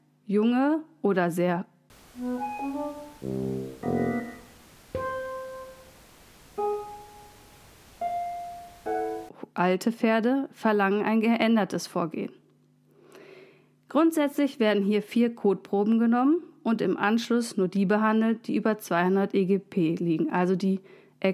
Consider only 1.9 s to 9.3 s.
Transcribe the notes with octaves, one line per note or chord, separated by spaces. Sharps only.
B3
G#5
C#4
D4
C2
F1 A#3 B3
C5
G#4 G#5
F5
E4 A4 B4 F#5